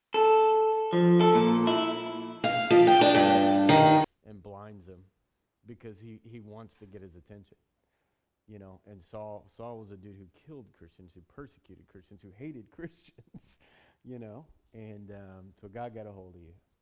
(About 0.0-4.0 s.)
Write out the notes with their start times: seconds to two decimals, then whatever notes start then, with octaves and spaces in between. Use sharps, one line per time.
0.14 A4
0.93 F3
1.21 A4
1.35 A#2
1.67 E4
2.44 F5
2.70 F3
2.87 G5
3.01 D4
3.15 G2
3.69 D#3